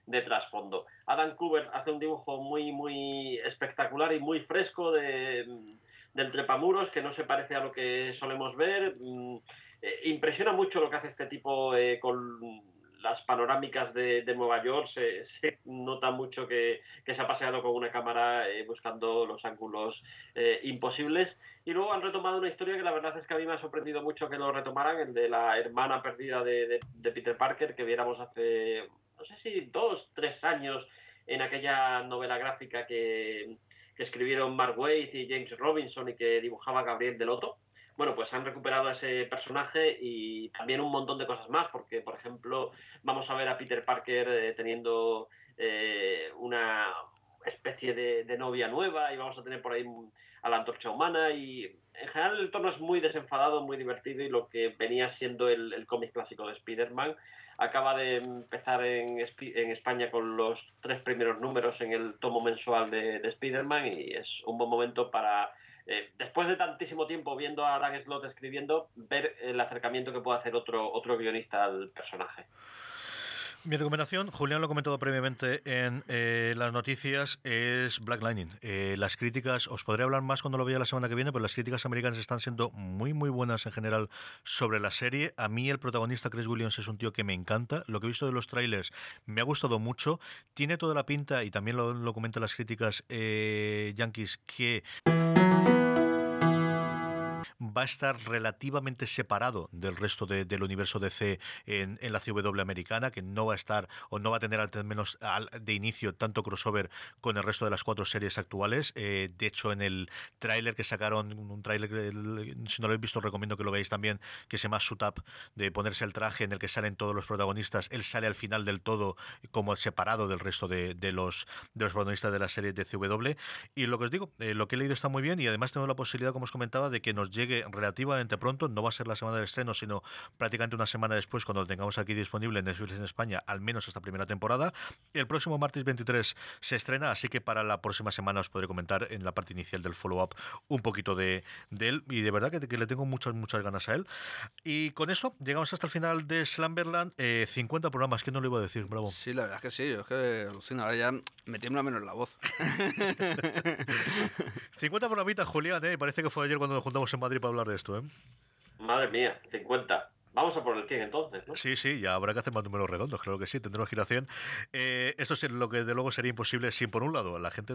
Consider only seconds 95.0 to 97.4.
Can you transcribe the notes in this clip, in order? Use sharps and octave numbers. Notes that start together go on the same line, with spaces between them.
E3 E4
F#3
E3
B3
E4
E3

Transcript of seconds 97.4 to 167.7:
va a estar relativamente separado del resto del universo DC en, en la CW americana, que no va a estar o no va a tener al menos de inicio tanto crossover con el resto de las cuatro series actuales. Eh, de hecho, en el tráiler que sacaron, un tráiler si no lo habéis visto recomiendo que lo veáis también, que se llama Suit Up, de ponerse el traje en el que salen todos los protagonistas. Él sale al final del todo como separado del resto de, los, de los protagonistas de la serie de CW. Y lo que os digo, eh, lo que he leído está muy bien y además tengo la posibilidad, como os comentaba, de que nos llegue relativamente pronto. No va a ser la semana del estreno, sino prácticamente una semana después, cuando lo tengamos aquí disponible en Netflix en España, al menos esta primera temporada. El próximo martes 23 se estrena, así que para la próxima semana os podré comentar en la parte inicial del follow-up un poquito de, él y de verdad que, le tengo muchas, muchas ganas a él. Y con esto llegamos hasta el final de Slamberland, 50 eh, programas, que no le iba a decir, bravo. Sí, la verdad es que sí, es que alucina, ahora ya me tiembla menos la voz. 50 programitas, Julián, ¿eh? parece que fue ayer cuando nos juntamos en Madrid para hablar de esto. ¿eh? Madre mía, 50. Vamos a por el 100 entonces, ¿no? Sí, sí, ya habrá que hacer más números redondos, creo que sí, tendremos 100. Eh, esto es lo que de luego sería imposible sin, por un lado, la gente